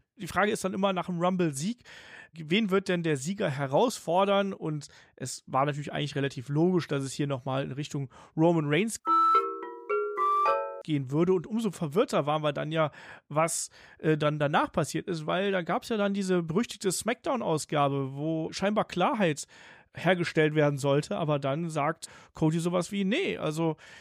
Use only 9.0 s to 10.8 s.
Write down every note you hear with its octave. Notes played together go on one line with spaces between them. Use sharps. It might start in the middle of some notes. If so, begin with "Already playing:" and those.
E4 E6
G4 A#4
F4
G#4 B4
F#4 D6
A#4 C#5 E5 A5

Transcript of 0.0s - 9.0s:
Die Frage ist dann immer nach dem Rumble-Sieg, wen wird denn der Sieger herausfordern? Und es war natürlich eigentlich relativ logisch, dass es hier nochmal in Richtung Roman Reigns